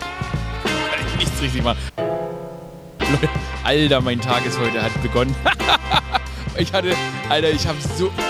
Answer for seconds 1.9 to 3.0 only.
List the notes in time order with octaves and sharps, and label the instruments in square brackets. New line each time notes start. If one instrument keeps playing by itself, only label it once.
[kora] C#3 E3 F3 [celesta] E5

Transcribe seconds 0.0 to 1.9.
Nichts richtig machen.